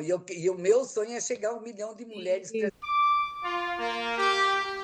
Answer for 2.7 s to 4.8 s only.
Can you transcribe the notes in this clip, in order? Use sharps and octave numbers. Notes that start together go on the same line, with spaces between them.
D6
F4
A#3
G4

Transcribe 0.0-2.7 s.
E, eu, e o meu sonho é chegar a um milhão de mulheres para a